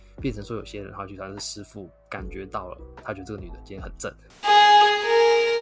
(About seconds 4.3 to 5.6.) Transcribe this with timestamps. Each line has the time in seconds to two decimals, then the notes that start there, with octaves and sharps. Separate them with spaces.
4.46 G#4
5.05 A#4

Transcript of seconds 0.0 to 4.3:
变成说有些人他去他是师傅感觉到了，他觉得这个女的今天很正，